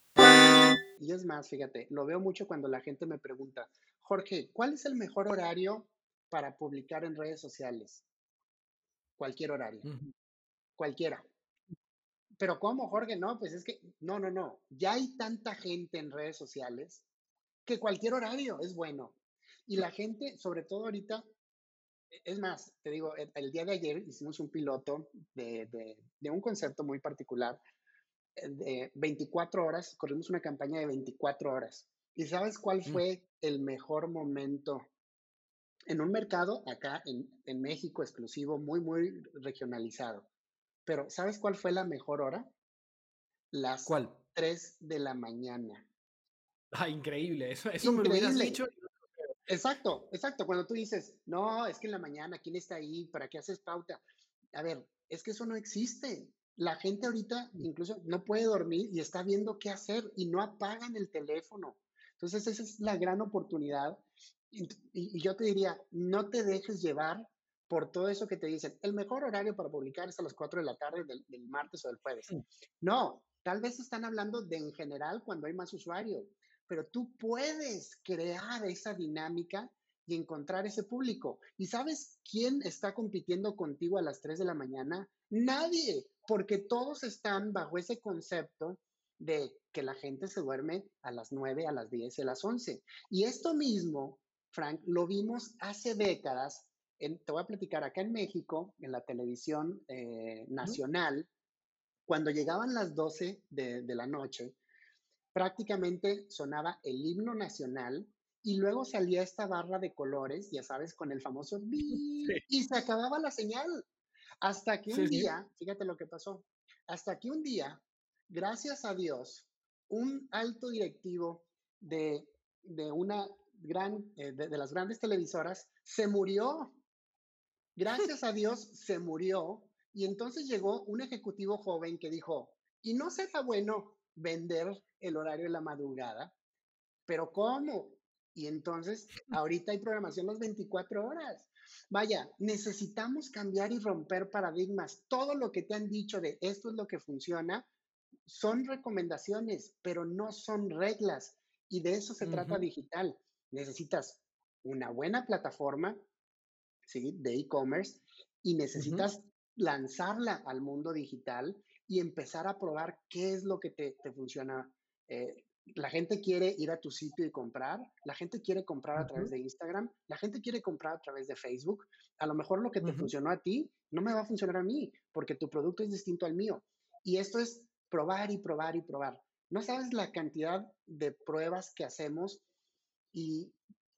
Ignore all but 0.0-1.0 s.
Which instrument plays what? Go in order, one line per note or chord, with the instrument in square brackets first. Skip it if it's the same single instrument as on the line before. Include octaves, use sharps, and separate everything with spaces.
[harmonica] D#3 B3 [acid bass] C4 [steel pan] G4 F#5 [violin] A6 B6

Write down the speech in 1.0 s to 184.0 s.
Y es más, fíjate, lo veo mucho cuando la gente me pregunta, Jorge, ¿cuál es el mejor horario para publicar en redes sociales? Cualquier horario. Cualquiera. Pero ¿cómo, Jorge? No, pues es que, no, no, no. Ya hay tanta gente en redes sociales que cualquier horario es bueno. Y la gente, sobre todo ahorita, es más, te digo, el, día de ayer hicimos un piloto de, un concepto muy particular de 24 horas, corrimos una campaña de 24 horas. ¿Y sabes cuál mm. fue el mejor momento? En un mercado acá en, en México exclusivo, muy, muy regionalizado. Pero ¿sabes cuál fue la mejor hora? Las ¿Cuál? 3 de la mañana. Ah, increíble, eso, eso me lo hubieras dicho. Exacto, exacto. Cuando tú dices, no, es que en la mañana, ¿quién está ahí? ¿Para qué haces pauta? A ver, es que eso no existe. La gente ahorita incluso no puede dormir y está viendo qué hacer y no apagan el teléfono. Entonces, esa es la gran oportunidad. Y, y yo te diría, no te dejes llevar por todo eso que te dicen, el mejor horario para publicar es a las 4 de la tarde del, martes o del jueves. No, tal vez están hablando de en general cuando hay más usuario, pero tú puedes crear esa dinámica y encontrar ese público. ¿Y sabes quién está compitiendo contigo a las 3 de la mañana? Nadie, porque todos están bajo ese concepto de que la gente se duerme a las 9, a las 10 y a las 11. Y esto mismo, Frank, lo vimos hace décadas. En, te voy a platicar acá en México, en la televisión eh, nacional, cuando llegaban las 12 de, de la noche, prácticamente sonaba el himno nacional y luego salía esta barra de colores, ya sabes, con el famoso y se acababa la señal. Hasta que un día, fíjate lo que pasó, hasta que un día, gracias a Dios, un alto directivo de, una gran, eh, de, las grandes televisoras se murió. Gracias a Dios se murió y entonces llegó un ejecutivo joven que dijo, ¿y no será bueno vender el horario de la madrugada? Pero ¿cómo? Y entonces, ahorita hay programación las 24 horas. Vaya, necesitamos cambiar y romper paradigmas. Todo lo que te han dicho de esto es lo que funciona son recomendaciones, pero no son reglas. Y de eso se trata digital. Necesitas una buena plataforma ¿sí? de e-commerce y necesitas lanzarla al mundo digital y empezar a probar qué es lo que te, funciona eh, la gente quiere ir a tu sitio y comprar, la gente quiere comprar a través de Instagram, la gente quiere comprar a través de Facebook. A lo mejor lo que te funcionó a ti no me va a funcionar a mí porque tu producto es distinto al mío. Y esto es probar y probar y probar. No sabes la cantidad de pruebas que hacemos y,